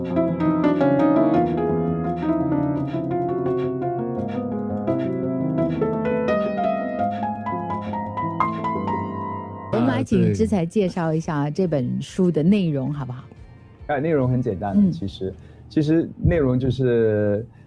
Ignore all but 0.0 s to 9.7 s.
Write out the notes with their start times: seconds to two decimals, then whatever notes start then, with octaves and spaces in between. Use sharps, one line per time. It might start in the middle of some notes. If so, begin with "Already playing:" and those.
Already playing: F2 B2
0.10 F2
0.16 E4
0.29 E3
0.40 D#4
0.46 E3
0.64 F#3 D4
0.81 C#3 C#4
0.99 C#3 D#4
1.16 A#3 E4
1.34 E2 F4
1.52 E3
1.57 G#4
1.69 E2
1.87 E2
2.04 F3 F4
2.22 F3 D#4
2.28 E4
2.40 C#3
2.52 D4
2.58 C#3
2.75 C3 D#4
2.93 F3 E4
3.10 C3 F4
3.28 C3 F#4
3.46 C3 F#4
3.64 C3
3.81 C3 F4
3.98 A#3
4.16 G#2
4.34 B3
4.52 G#3
4.70 G#2
4.87 C3 E4
5.04 F#3
5.23 C3
5.40 D#3
5.58 E2 E4
5.75 A3
5.81 A4
5.93 A3
6.05 B4
6.11 A3
6.28 G3 D#5
6.46 G3
6.57 F5
6.64 G3 E5
6.81 B3
6.99 G#2 F5
7.17 A3
7.23 G#5
7.34 G#2
7.46 B5
7.52 F3
7.70 G#2 B5
7.87 G#2
7.93 A#5
8.05 G#2
8.17 B5
8.23 E3
8.40 A3 C6
8.58 A3
8.64 B5
8.75 G2
8.87 A#5
8.93 G2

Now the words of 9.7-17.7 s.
我们来请之才介绍一下这本书的内容好不好？哎，内容很简单，其实其实内容就是